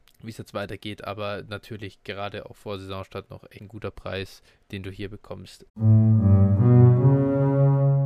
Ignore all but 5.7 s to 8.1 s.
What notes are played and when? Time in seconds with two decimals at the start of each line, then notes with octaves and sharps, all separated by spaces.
5.78 A2
6.19 G2
6.61 B2
7.02 C#3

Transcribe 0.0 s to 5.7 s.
wie es jetzt weitergeht, aber natürlich gerade auch vor Saisonstart noch ein guter Preis, den du hier bekommst.